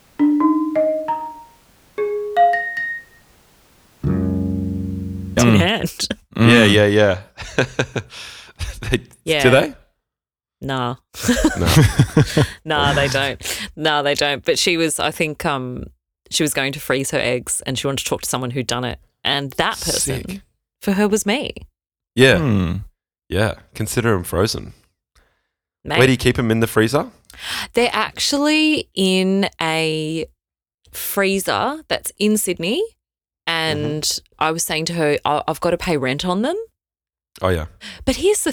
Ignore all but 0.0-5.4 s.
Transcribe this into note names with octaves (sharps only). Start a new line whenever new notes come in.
D4
D#4
D#5
A#5
G#4
F5
A#6
A#6
C#2 F#2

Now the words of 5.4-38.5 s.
Yeah. in Mm. hand. Yeah, Mm. yeah, yeah. they, Yeah. Do they? Nah. No. nah, they don't. Nah, they don't. But she was, I think, um, she was going to freeze her eggs and she wanted to talk to someone who'd done it. And that person Sick. for her was me. Yeah, Mm. yeah. Consider them frozen. Mate. Where do you keep them in the freezer? They're actually in a freezer that's in Sydney. And Mm-hmm. I was saying to her, "I- I've got to pay rent on them. Oh yeah. But here's the